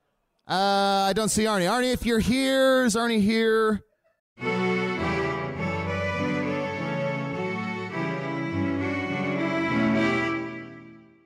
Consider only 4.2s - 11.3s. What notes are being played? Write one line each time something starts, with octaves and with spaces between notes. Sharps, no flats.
B2 F#3 B3 F#4 A4
E2 C#3 E3 G3 E4 G4
F#2 E3 G3 A4 C#5
B4 D5
G2 D3 F#3 B3 D4
A4 C#5
C#3 E3 A3 C#4
A2 F#3 A3 F#4 A4
C#3 E3 G3 E4 G4
E4
G2 E3 G3 C#4
D4 F#4
F#2 C#3 G3 D4
E4
E2 B2 A3 C#4
E4 G4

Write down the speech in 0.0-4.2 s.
Uh, I don't see Arnie. Arnie, if you're here, is Arnie here?